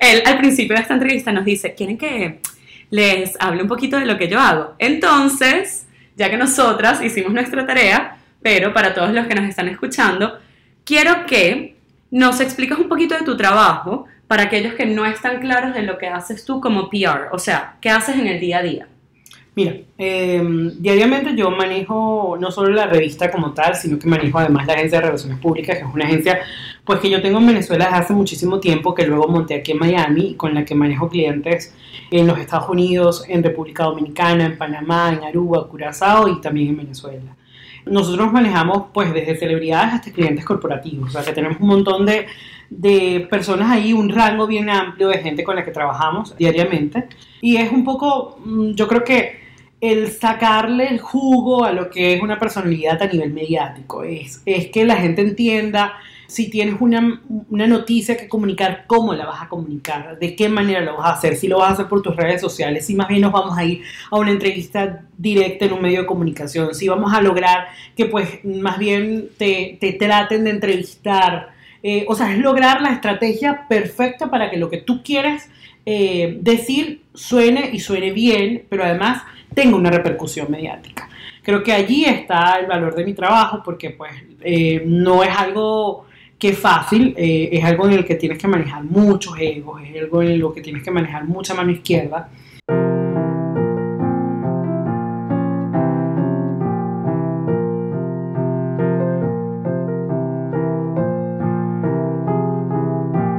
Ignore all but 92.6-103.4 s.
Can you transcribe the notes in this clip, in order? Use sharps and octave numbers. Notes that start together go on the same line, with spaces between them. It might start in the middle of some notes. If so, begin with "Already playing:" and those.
C3 F3 A#4
C3 E3
A#2 F3 A#4
A#4
A#2 F3 C4
C3 F3 C4
E4
A#2 F3 F4
A#2 F3 C#4
C3 E3 C4
C3 F3 C#4
A#2 F3 G4
C3 E3
A#2 F3 A#4
C3 F3
C3 F3
C3 F3 A#4
C5
A#2 F3 A#4
C3 F3 C5
A#4
C3 E3
C3 E3 A#4
A#2 F3 C5
A#2 F3
C3 E3 A#4
C3 F3 G#4
C3 E3 G#4
A#2 F3 G4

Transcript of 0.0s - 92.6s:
Él al principio de esta entrevista nos dice, ¿quieren que les hable un poquito de lo que yo hago? Entonces, ya que nosotras hicimos nuestra tarea, pero para todos los que nos están escuchando, quiero que nos expliques un poquito de tu trabajo para aquellos que no están claros de lo que haces tú como PR, o sea, ¿qué haces en el día a día? Mira, em, diariamente yo manejo no solo la revista como tal, sino que manejo además la agencia de relaciones públicas, que es una agencia pues que yo tengo en Venezuela desde hace muchísimo tiempo, que luego monté aquí en Miami, con la que manejo clientes en los Estados Unidos, en República Dominicana, en Panamá, en Aruba, Curazao y también en Venezuela. Nosotros manejamos pues desde celebridades hasta clientes corporativos, o sea que tenemos un montón de, de personas ahí, un rango bien amplio de gente con la que trabajamos diariamente. Y es un poco, mm, yo creo que el sacarle el jugo a lo que es una personalidad a nivel mediático. Es, es que la gente entienda si tienes una, una, noticia que comunicar, cómo la vas a comunicar, de qué manera lo vas a hacer, si lo vas a hacer por tus redes sociales, si más bien nos vamos a ir a una entrevista directa en un medio de comunicación, si vamos a lograr que pues más bien te, te traten de entrevistar. Eh, o sea, es lograr la estrategia perfecta para que lo que tú quieres eh, decir suene y suene bien, pero además tenga una repercusión mediática. Creo que allí está el valor de mi trabajo porque pues eh, no es algo que es fácil, eh, es algo en el que tienes que manejar muchos egos, es algo en lo que tienes que manejar mucha mano izquierda